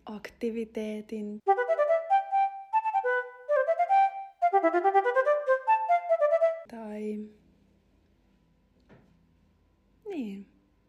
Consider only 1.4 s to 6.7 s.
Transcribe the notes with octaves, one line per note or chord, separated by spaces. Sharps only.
G4
B4
E5
D5
E5
G5
G5
A5
A5
G5
B4
D5
C5
E5
F5
G5
F5
G4
E4
F4
G4
G4
B4
C5
D5
C5
A5
F5
E5
D5
E5
E5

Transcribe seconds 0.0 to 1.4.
aktiviteetin